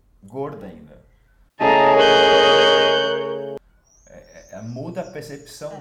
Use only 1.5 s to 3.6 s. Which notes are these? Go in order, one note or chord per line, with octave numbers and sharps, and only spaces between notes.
C#3 A3 E4 G#4 D#5 A5 A#5
A#4 C#5 F#6 G6